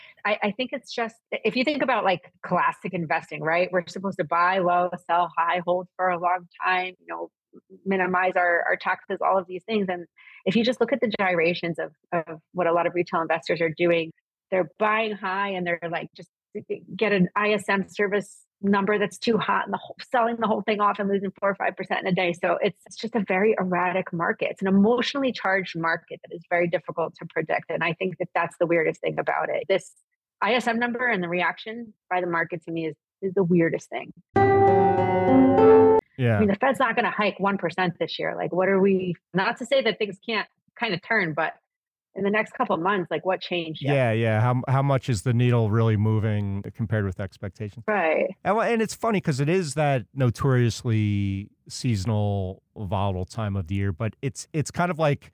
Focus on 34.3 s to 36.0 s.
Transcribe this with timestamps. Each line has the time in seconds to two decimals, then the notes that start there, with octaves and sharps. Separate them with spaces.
34.36 G4
34.67 F#3
34.98 F#3
35.28 C4
35.58 A4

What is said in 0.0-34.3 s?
I, I think it's just if you think about like classic investing, right? We're supposed to buy low, sell high, hold for a long time, you know, minimize our, our taxes, all of these things. And if you just look at the gyrations of, of what a lot of retail investors are doing, they're buying high and they're like just get an ISM service number that's too hot and the whole, selling the whole thing off and losing four or five percent in a day. So it's, it's just a very erratic market. It's an emotionally charged market that is very difficult to predict. And I think that that's the weirdest thing about it. This ISM number and the reaction by the market to me is, is the weirdest thing.